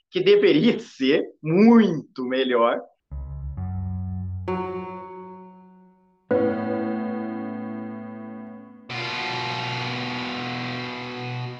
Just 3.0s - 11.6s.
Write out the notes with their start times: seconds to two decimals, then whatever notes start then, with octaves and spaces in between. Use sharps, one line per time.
3.11 C#2
3.57 F#2
4.48 F#3
6.31 A2 B3 C#4 B4 C#5
8.90 B2 F4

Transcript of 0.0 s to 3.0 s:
que deveria ser muito melhor